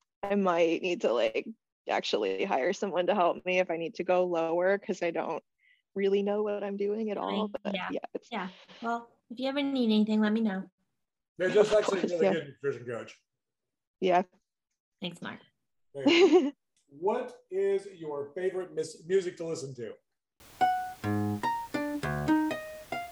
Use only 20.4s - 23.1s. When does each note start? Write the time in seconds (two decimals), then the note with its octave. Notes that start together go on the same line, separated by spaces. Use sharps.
20.61 F#5
21.04 G#2
21.43 A#5
21.74 D4
22.03 D2
22.28 D#4
22.51 D#5
22.92 F5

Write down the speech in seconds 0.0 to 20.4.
I might need to like actually hire someone to help me if I need to go lower because I don't really know what I'm doing at all. But yeah. yeah, it's yeah. Well, if you ever need anything, let me know. They're just Of actually a course, really yeah. good nutrition coach. yeah. Thanks, Mark. Okay. what is your favorite mis- music to listen to